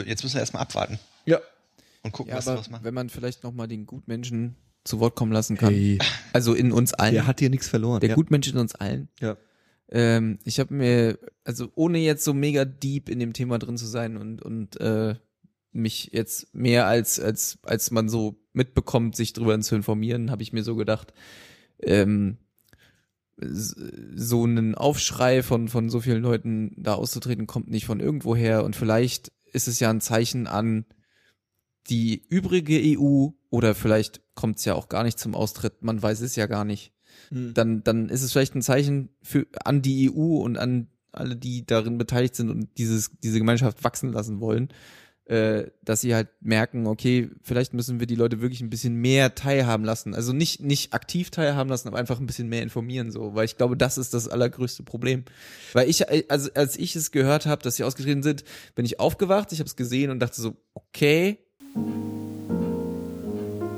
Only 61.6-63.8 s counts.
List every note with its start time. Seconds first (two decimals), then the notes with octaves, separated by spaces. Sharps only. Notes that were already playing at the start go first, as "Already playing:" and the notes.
Already playing: C#4
61.75 G#2 D#3 A#3
62.49 F2 F3 G#3 A#3 A#4
63.23 G#2 G#3
63.61 F4